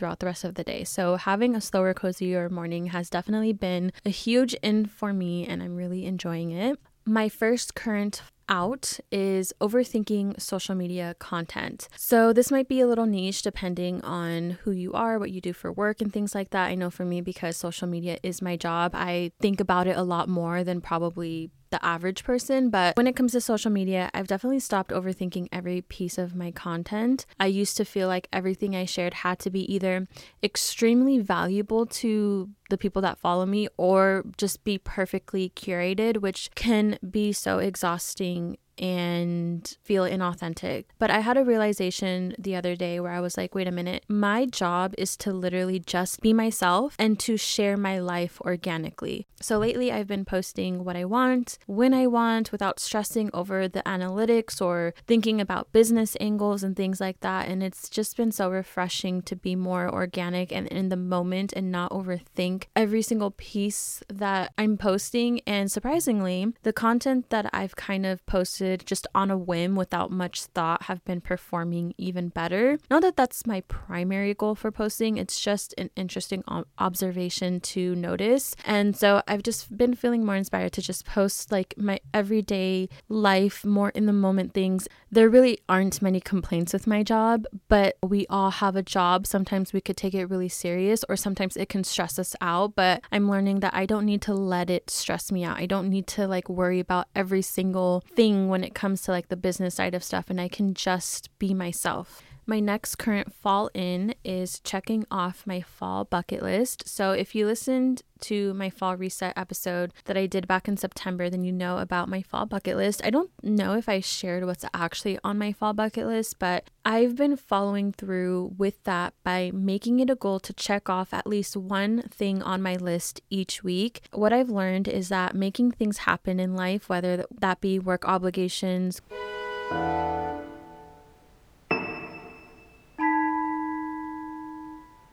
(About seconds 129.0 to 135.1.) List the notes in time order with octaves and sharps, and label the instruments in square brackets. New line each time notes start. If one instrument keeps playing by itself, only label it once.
[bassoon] G#3 [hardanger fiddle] B4 B5
[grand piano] E2 F5 F#6 [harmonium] B3 D4 A4
[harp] E7
[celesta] D#4 A5 B5 G#6 B6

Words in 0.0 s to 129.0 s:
throughout the rest of the day. So, having a slower, cozier morning has definitely been a huge in for me, and I'm really enjoying it. My first current out is overthinking social media content. So, this might be a little niche depending on who you are, what you do for work, and things like that. I know for me, because social media is my job, I think about it a lot more than probably the average person. But when it comes to social media, I've definitely stopped overthinking every piece of my content. I used to feel like everything I shared had to be either extremely valuable to the people that follow me or just be perfectly curated, which can be so exhausting and feel inauthentic. But I had a realization the other day where I was like, wait a minute, my job is to literally just be myself and to share my life organically. So lately, I've been posting what I want, when I want, without stressing over the analytics or thinking about business angles and things like that. And it's just been so refreshing to be more organic and in the moment and not overthink every single piece that I'm posting. And surprisingly, the content that I've kind of posted just on a whim without much thought have been performing even better. Not that that's my primary goal for posting, it's just an interesting observation to notice. And so I've just been feeling more inspired to just post like my everyday life, more in the moment things. There really aren't many complaints with my job, but we all have a job. Sometimes we could take it really serious, or sometimes it can stress us out. But I'm learning that I don't need to let it stress me out. I don't need to like worry about every single thing when it comes to like the business side of stuff, and I can just be myself. My next current fall in is checking off my fall bucket list. So, if you listened to my fall reset episode that I did back in September, then you know about my fall bucket list. I don't know if I shared what's actually on my fall bucket list, but I've been following through with that by making it a goal to check off at least one thing on my list each week. What I've learned is that making things happen in life, whether that be work obligations,